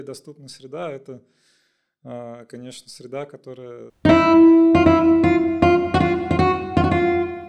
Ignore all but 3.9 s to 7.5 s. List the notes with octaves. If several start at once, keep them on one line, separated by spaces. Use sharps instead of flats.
D#4
E4
F4
E4
F4
F4
F#4
F4
F4
F#4
F4
F#4
F4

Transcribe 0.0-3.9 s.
доступная среда– это, а, конечно, среда, которая,